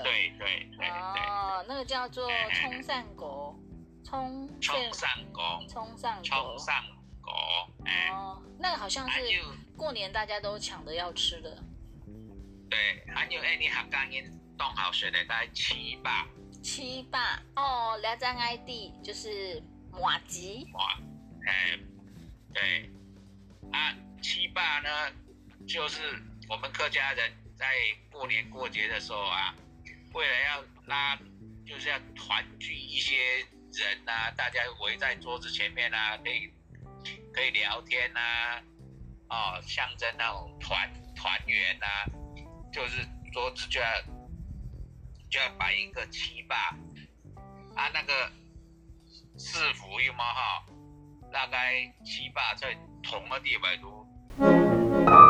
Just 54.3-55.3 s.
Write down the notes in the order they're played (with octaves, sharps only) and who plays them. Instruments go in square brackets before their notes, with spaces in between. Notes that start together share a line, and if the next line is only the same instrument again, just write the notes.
[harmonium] F3 G#3 C#4
A#2
F3 G#3 C#4
[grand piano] D#6
D6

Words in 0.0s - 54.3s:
对对对。哦，那个叫做冲散果，冲冲善果，冲上果。冲上果，哎。哦，那个好像是过年大家都抢着要吃的。对，还有哎，你喝干音冻好水的在七八 七八哦，两张 ID 就是 马吉马，哎，对，啊，七八呢就是。我们客家人在过年过节的时候啊，为了要拉，就是要团聚一些人呐，大家围在桌子前面呐，可以可以聊天呐，哦，象征那种团团圆呐，就是桌子就要就要摆一个旗吧，啊，那个四福一摸哈，大概七吧在同个地方都